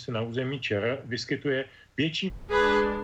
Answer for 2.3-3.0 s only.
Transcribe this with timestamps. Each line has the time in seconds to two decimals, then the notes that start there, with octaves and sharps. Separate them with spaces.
2.51 G#3 D4 G#4 B4